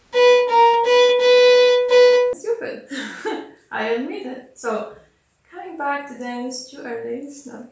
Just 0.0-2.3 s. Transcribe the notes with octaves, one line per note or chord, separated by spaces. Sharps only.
B4
A#4
B4
B4
B4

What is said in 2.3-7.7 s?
stupid. I admit it. So, coming back to dance too early is not